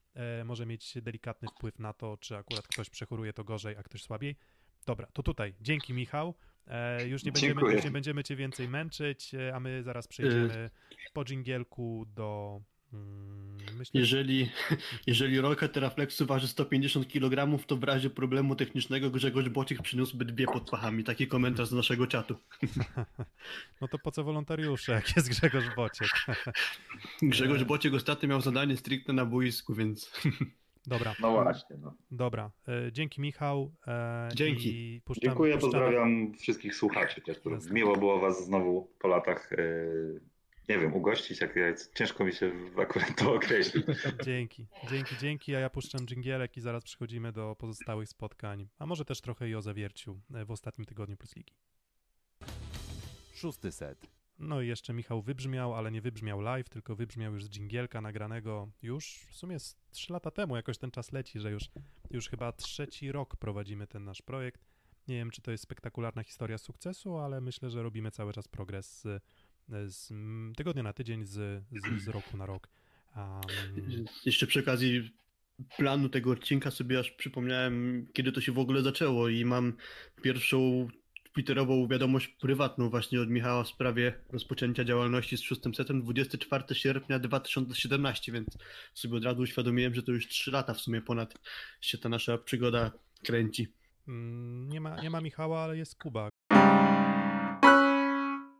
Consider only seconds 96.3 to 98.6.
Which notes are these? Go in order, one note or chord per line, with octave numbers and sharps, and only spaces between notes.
G#2 C#3 G3
C#4 B5 E6 F#6